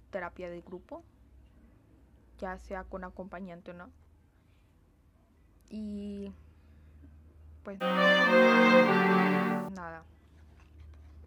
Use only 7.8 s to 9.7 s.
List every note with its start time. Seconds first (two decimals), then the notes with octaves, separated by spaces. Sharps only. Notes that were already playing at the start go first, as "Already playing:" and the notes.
Already playing: F#3 C4 D#4
7.98 D5
8.27 D#3 F#3 A#3 D#4 C5
8.86 D3 F#3 A#3 D4 G4